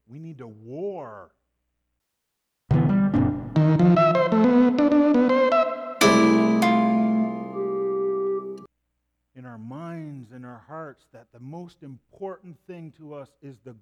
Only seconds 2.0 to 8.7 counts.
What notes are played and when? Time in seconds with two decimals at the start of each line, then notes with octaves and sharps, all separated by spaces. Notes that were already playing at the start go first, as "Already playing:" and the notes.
2.71 B2 D3 E3 B3
2.89 G3
3.14 F#1 A#2 C4 D4
3.56 D#3
3.79 F3
3.97 E5
4.15 C5
4.32 A3
4.44 B3
4.79 D4
4.92 D4
5.14 B3
5.29 C5
5.52 E5
6.01 C2 G#3 A3 E4 D5
6.62 F4
7.55 G4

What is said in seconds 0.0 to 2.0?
We need to war